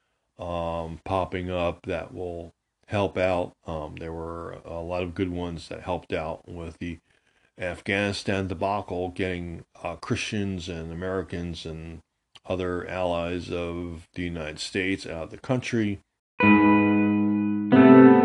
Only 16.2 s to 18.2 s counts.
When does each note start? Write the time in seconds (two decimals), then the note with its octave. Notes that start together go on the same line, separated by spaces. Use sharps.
16.40 G#2 B4
17.72 C3 A3 B3